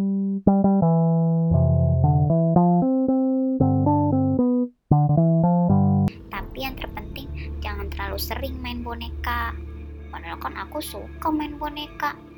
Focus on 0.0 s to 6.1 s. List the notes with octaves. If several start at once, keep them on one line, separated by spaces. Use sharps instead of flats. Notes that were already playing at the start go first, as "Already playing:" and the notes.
Already playing: G3
G3
G3
E3
F2 C3
D3
E3
F3
C4
C4
G2 D3 C4
D4
C4
B3
D3
D3
E3
F3
G2 D3 G3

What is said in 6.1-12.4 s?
Tapi yang terpenting jangan terlalu sering main boneka. Padahal kan aku suka main boneka.